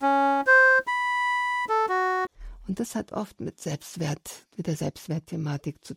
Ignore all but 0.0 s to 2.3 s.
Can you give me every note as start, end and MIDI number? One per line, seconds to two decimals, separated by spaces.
0.02 0.41 61
0.47 0.79 72
0.87 1.65 83
1.69 1.86 69
1.89 2.24 66